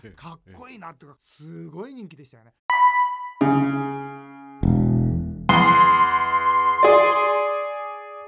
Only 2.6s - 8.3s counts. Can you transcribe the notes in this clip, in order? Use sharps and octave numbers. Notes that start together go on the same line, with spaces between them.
B5
C#3
E1
E2 C6
G#4 D5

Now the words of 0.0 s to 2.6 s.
かっこいいなっていうかすごい人気でしたよね。